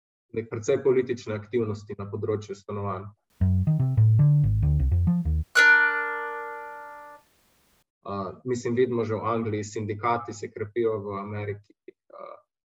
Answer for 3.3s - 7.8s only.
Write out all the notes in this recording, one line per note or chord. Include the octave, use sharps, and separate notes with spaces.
F#2
D#3
C3
A2
D3
G#1
D2
C2
F2
F3
D#2
D4 A#4 F#6